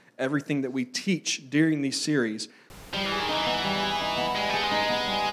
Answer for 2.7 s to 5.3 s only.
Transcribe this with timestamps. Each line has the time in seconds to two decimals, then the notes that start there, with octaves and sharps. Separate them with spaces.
2.94 F3 G3
3.06 E3
3.12 G#4
3.20 D#3
3.29 E3 D#4
3.46 B3
3.64 G3
3.83 G#4
4.00 D#4
4.17 B3
4.35 G3 G#3
4.49 A3 G#4
4.64 G#3
4.71 D#4
4.89 B3
5.07 G3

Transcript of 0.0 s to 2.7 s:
Everything that we teach during these series